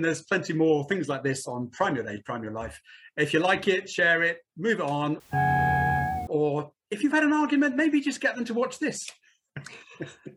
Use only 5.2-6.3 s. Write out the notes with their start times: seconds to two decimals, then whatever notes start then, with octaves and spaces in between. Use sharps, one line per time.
5.33 F1 D#2 C#3 F#5 G#5